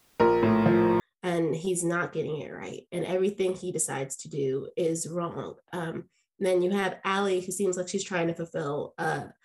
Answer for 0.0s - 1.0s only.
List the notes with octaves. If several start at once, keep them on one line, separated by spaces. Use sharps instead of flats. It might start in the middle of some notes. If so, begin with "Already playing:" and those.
A#1 A#4
A2
F3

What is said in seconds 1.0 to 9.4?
and he's not getting it right, and everything he decides to do is wrong. Um, then you have Allie, who seems like she's trying to fulfill uh,